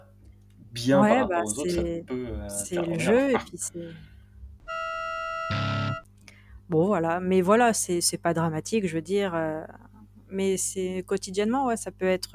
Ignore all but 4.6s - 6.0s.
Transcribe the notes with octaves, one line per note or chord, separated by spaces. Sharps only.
E5 F6
G#2 C#3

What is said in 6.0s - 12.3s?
bon voilà. Mais voilà, c'est c'est pas dramatique, je veux dire. euh, mais c'est quotidiennement, ouais, ça peut être.